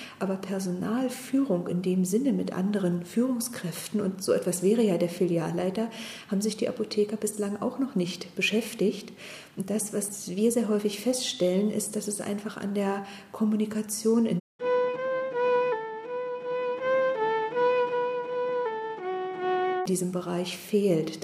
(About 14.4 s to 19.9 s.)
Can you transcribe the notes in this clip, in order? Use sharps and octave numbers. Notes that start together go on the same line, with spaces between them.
B4
C5
B4
A4
B4
B4
C5
A4
B4
B4
B4
A4
F#4
F#4